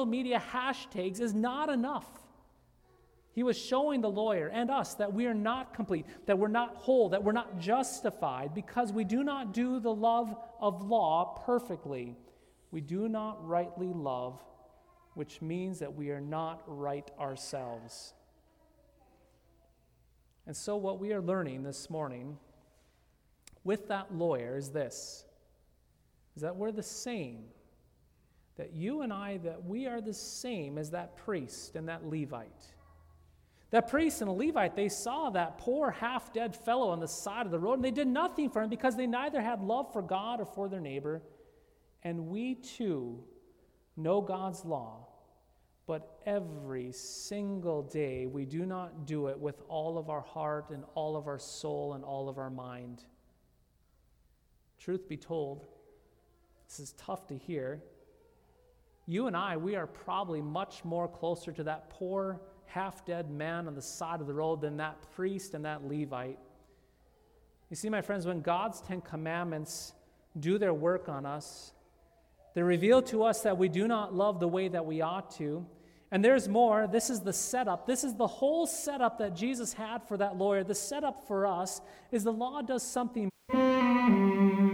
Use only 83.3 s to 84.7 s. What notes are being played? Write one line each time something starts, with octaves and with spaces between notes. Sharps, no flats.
C4
B3
G3